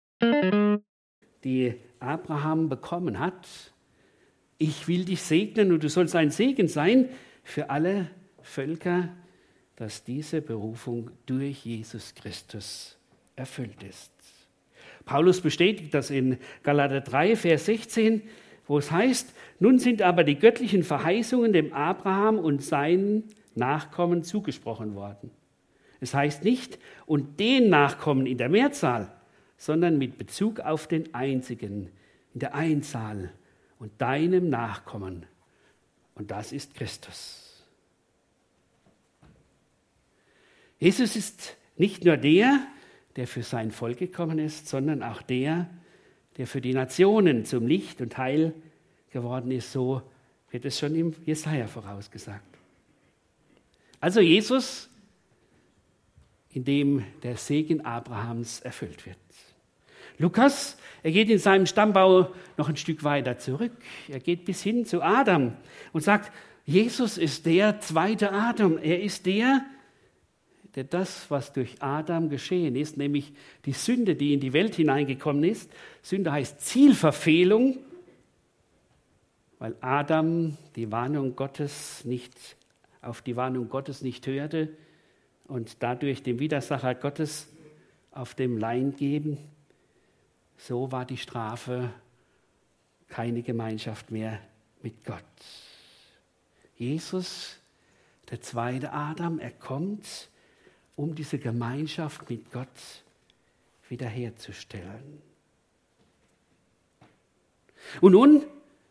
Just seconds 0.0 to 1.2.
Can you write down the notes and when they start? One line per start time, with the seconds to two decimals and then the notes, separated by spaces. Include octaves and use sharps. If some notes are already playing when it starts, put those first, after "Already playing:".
0.22 A#3
0.32 D4
0.42 F#3
0.52 G#3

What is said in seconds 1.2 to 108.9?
die Abraham bekommen hat, ich will dich segnen und du sollst ein Segen sein für alle Völker, dass diese Berufung durch Jesus Christus erfüllt ist. Paulus bestätigt das in Galater 3, Vers 16 wo es heißt, nun sind aber die göttlichen Verheißungen dem Abraham und seinen Nachkommen zugesprochen worden. Es heißt nicht, und den Nachkommen in der Mehrzahl, sondern mit Bezug auf den einzigen, in der Einzahl und deinem Nachkommen. Und das ist Christus. Jesus ist nicht nur der, der für sein Volk gekommen ist, sondern auch der, der für die Nationen zum Licht und Heil geworden ist. So wird es schon im Jesaja vorausgesagt. Also Jesus, in dem der Segen Abrahams erfüllt wird. Lukas, er geht in seinem Stammbau noch ein Stück weiter zurück. Er geht bis hin zu Adam und sagt, Jesus ist der zweite Adam. Er ist der, der das, was durch Adam geschehen ist, nämlich die Sünde, die in die Welt hineingekommen ist. Sünde heißt Zielverfehlung, weil Adam die Warnung Gottes nicht auf die Warnung Gottes nicht hörte und dadurch dem Widersacher Gottes auf dem Lein geben. So war die Strafe keine Gemeinschaft mehr mit Gott. Jesus, der zweite Adam, er kommt, um diese Gemeinschaft mit Gott wiederherzustellen. Und nun,